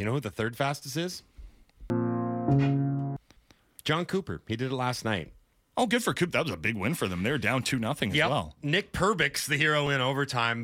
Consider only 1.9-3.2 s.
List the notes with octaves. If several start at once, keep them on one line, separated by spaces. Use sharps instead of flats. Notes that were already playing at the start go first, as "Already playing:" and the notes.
Already playing: A#2 F3 C4
C#3